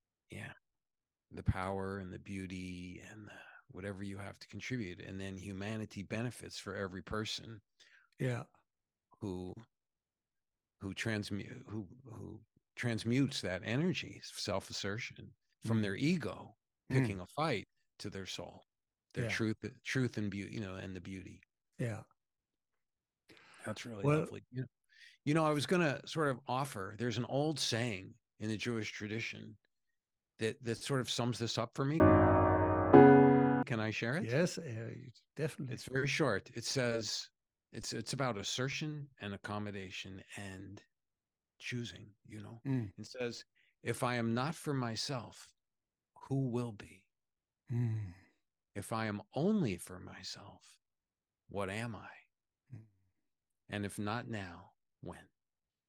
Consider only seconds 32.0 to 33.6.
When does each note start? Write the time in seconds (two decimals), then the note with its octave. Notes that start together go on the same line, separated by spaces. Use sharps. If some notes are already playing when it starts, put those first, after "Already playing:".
Already playing: G#1 F#2 F#3 D#4
32.93 C#3 B3 G#4 B4